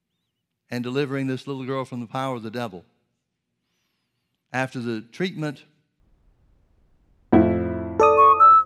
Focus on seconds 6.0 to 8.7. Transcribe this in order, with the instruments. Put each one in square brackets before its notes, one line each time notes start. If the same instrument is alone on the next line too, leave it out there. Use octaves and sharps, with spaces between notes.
[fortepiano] F2 A2 E4
[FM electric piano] A4 D5 D#6
[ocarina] C#6
E6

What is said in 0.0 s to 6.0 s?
and delivering this little girl from the power of the devil, after the treatment